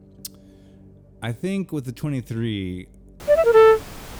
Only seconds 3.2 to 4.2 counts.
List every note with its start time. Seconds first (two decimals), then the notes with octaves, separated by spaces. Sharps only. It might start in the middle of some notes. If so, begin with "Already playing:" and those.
3.28 D5
3.36 E5
3.45 A#4
3.53 A4